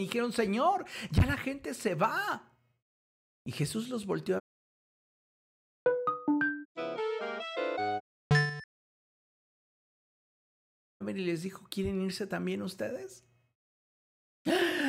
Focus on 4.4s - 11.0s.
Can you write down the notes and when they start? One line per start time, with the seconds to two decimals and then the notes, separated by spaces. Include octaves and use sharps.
5.86 B4
6.07 D#6
6.28 D4
6.41 G6
6.76 C#3 F3 B3 E4
6.96 A4 A#4
7.19 G#3 A#3 G4 A#4 D#5 F5
7.39 E5
7.56 D4 E4 F4 A4 B4 C5
7.77 G#2 F#5
8.31 D3 A6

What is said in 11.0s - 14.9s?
ver y les dijo, ¿quieren irse también ustedes?